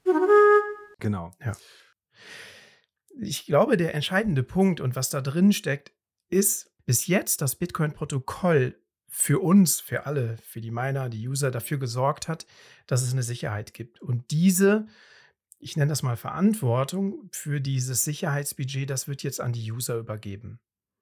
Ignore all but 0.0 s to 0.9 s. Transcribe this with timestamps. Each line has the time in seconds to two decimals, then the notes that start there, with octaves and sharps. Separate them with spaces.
0.06 F#4
0.13 D#4
0.20 F#4
0.27 G#4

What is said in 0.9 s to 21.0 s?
Genau. Ja. Ich glaube, der entscheidende Punkt und was da drin steckt, ist bis jetzt das Bitcoin-Protokoll für uns, für alle, für die Miner, die User dafür gesorgt hat, dass es eine Sicherheit gibt. Und diese, ich nenne das mal Verantwortung für dieses Sicherheitsbudget, das wird jetzt an die User übergeben.